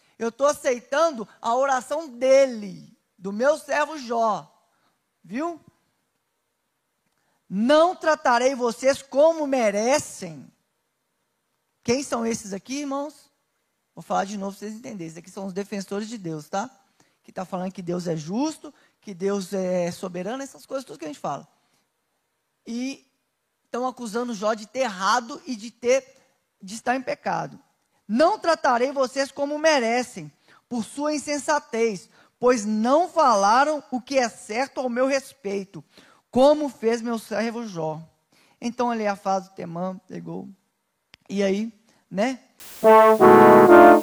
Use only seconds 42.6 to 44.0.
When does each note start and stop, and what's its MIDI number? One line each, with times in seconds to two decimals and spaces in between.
42.83 43.09 57
43.20 43.67 47
43.20 43.67 51
43.20 43.67 56
43.20 43.67 57
43.20 43.67 64
43.20 43.67 66
43.67 43.93 57
43.67 43.93 62
43.67 43.93 63
43.67 43.93 65